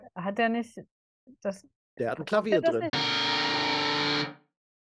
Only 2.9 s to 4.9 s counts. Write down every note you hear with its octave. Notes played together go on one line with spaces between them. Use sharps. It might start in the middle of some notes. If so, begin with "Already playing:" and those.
D3 A#4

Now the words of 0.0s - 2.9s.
hat ja nicht das. Der hat ein Klavier drin.